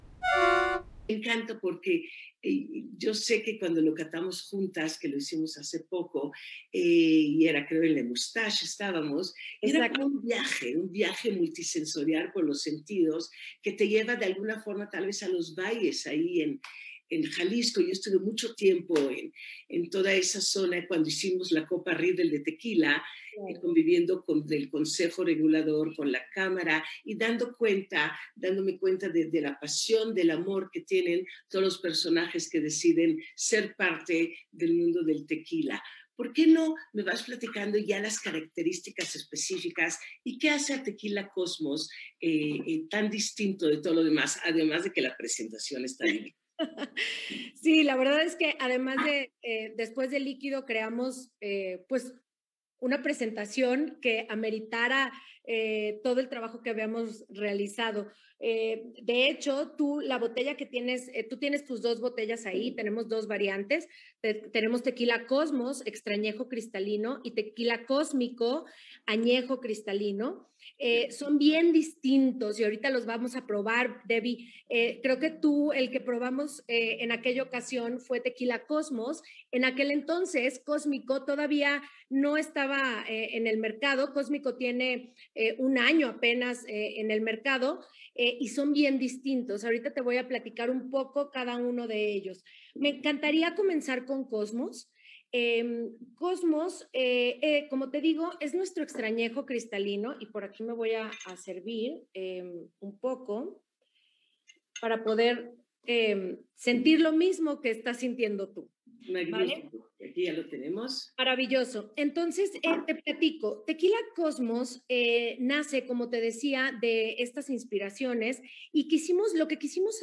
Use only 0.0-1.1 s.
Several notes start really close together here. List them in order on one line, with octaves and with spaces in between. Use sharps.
F#5 F5 D5 F#4 F4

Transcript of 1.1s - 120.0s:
encanta porque eh, yo sé que cuando lo catamos juntas, que lo hicimos hace poco, eh, y era creo en la Mustache estábamos, era como un viaje, un viaje multisensorial por los sentidos que te lleva de alguna forma tal vez a los valles ahí en, en Jalisco. Yo estuve mucho tiempo en, en, toda esa zona cuando hicimos la Copa Riedel de Tequila, eh, conviviendo con el Consejo Regulador, con la Cámara y dando cuenta, dándome cuenta de, de, la pasión, del amor que tienen todos los personajes que deciden ser parte del mundo del tequila. ¿Por qué no me vas platicando ya las características específicas y qué hace a Tequila Cosmos eh, eh, tan distinto de todo lo demás, además de que la presentación está bien? Sí, la verdad es que además de, eh, después del líquido, creamos eh, pues una presentación que ameritara eh, todo el trabajo que habíamos realizado. Eh, de hecho, tú, la botella que tienes, tú tienes tus dos botellas ahí, tenemos dos variantes. tenemos tequila Cosmos, extrañejo cristalino, y tequila cósmico, añejo cristalino. Son bien distintos y ahorita los vamos a probar, Debbie. creo que tú, el que probamos en aquella ocasión fue tequila Cosmos. En aquel entonces, Cósmico todavía no estaba en el mercado. Cósmico tiene un año apenas en el mercado eh, y son bien distintos. Ahorita te voy a platicar un poco cada uno de ellos. Me encantaría comenzar con Cosmos. Em, Cosmos, eh, eh, como te digo, es nuestro extrañejo cristalino y por aquí me voy a, servir em, un poco para poder em, sentir lo mismo que estás sintiendo tú. Aquí ya lo tenemos. Maravilloso. Entonces, eh, te platico. Tequila Cosmos eh, nace, como te decía, de estas inspiraciones y quisimos, lo que quisimos